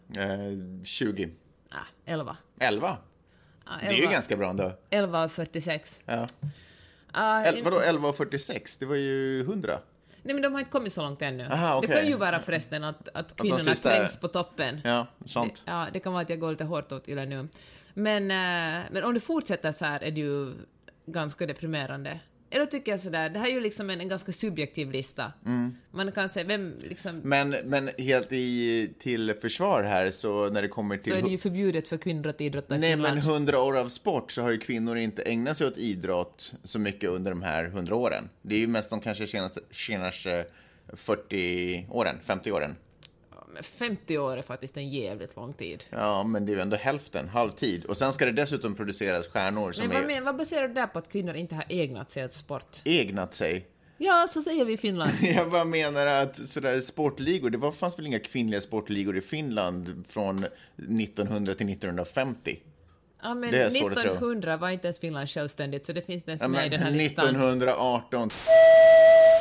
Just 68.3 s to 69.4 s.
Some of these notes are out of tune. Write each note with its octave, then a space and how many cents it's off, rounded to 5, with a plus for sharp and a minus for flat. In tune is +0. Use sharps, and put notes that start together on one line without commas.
E5 -20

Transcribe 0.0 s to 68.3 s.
Eh, 20. Ah, 11. 11? Ah, 11. Det är ju ganska bra ändå. 11 av 46. Ja. Ah, El, vadå 11 av 46? Det var ju 100. Nej, men de har inte kommit så långt ännu. Aha, okay. Det kan ju vara förresten att, att kvinnorna att sista... trängs på toppen. Ja, sant. Ja, det kan vara att jag går lite hårt åt Yle nu. Men, äh, men om det fortsätter så här är det ju ganska deprimerande. Eller tycker jag sådär, det här är ju liksom en, en ganska subjektiv lista. Mm. Man kan säga, vem liksom... Men, men helt i, till försvar här, så när det kommer till... Så är det ju förbjudet för kvinnor att idrotta i Nej, Finland. men hundra år av sport så har ju kvinnor inte ägnat sig åt idrott så mycket under de här hundra åren. Det är ju mest de kanske senaste, senaste 40 åren, 50 åren. 50 år är faktiskt en jävligt lång tid. Ja, men det är ju ändå hälften, halvtid. Och sen ska det dessutom produceras stjärnor som men vad, är... Men, vad baserar du det på att kvinnor inte har ägnat sig åt sport? Ägnat sig? Ja, så säger vi i Finland. Jag bara menar att sådär sportligor, det var, fanns väl inga kvinnliga sportligor i Finland från 1900 till 1950? Ja, men 1900 var inte ens Finland självständigt, så det finns ens ja, med i den här 1918